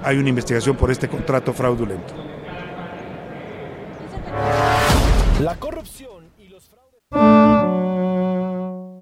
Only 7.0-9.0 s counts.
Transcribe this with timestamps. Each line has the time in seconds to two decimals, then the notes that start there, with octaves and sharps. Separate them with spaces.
7.14 A3 D4
7.62 F#3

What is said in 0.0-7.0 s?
hay una investigación por este contrato fraudulento. La corrupción